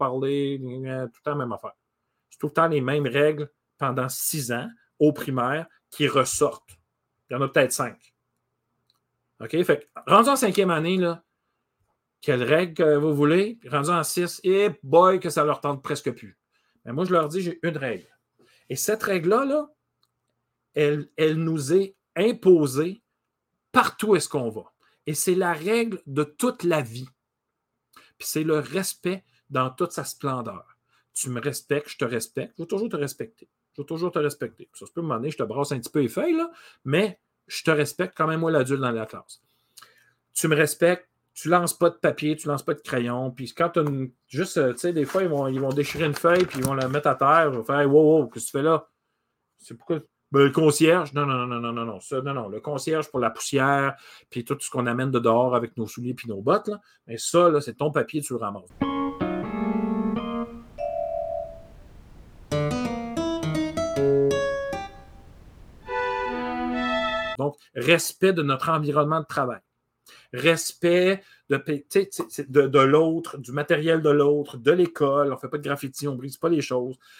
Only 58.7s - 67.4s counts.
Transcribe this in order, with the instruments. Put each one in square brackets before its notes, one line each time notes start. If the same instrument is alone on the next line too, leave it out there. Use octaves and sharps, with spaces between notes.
[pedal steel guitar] C#4 A#4 C6 C#6
F#3 D#4 F4
G3 A3 A#3 G#4 A4
A#3 D#5 C6
[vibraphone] D5 E5 F5
[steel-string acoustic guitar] D3
B3
A#3
E4
D#3
D#4
E5
C#3
C#5
G4
[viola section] G4 B4 A5
B3 E4
E5 A5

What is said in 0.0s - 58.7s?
parlez, tout le temps même affaire. C'est tout le temps les mêmes règles pendant six ans au primaire qui ressortent. Il y en a peut-être cinq. OK? Fait que, rendu en cinquième année, là, quelle règle que vous voulez? rendu en six, et boy, que ça leur tente presque plus. Mais moi, je leur dis, j'ai une règle. Et cette règle-là, là, elle, nous est imposée partout où est-ce qu'on va. Et c'est la règle de toute la vie. Puis c'est le respect dans toute sa splendeur. Tu me respectes, je te respecte, je vais toujours te respecter. Je vais toujours te respecter. Ça se peut me je te brasse un petit peu les feuilles, là, mais je te respecte quand même, moi, l'adulte dans la classe. Tu me respectes, tu lances pas de papier, tu lances pas de crayon. Puis quand tu une, juste, euh, tu sais, des fois, ils vont, ils vont déchirer une feuille, puis ils vont la mettre à terre. Ils vont faire, wow, wow, qu'est-ce que tu fais là? C'est pourquoi. Ben, le concierge, non, non, non, non, non, non, ça, non, non, le concierge pour la poussière, puis tout ce qu'on amène de dehors avec nos souliers puis nos bottes, là, mais ça, là, c'est ton papier, tu le ramasses.